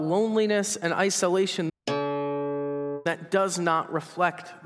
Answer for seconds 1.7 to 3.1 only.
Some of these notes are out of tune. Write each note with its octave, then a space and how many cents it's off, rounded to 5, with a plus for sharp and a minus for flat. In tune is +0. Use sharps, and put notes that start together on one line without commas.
D3 -45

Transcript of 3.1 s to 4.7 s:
that does not reflect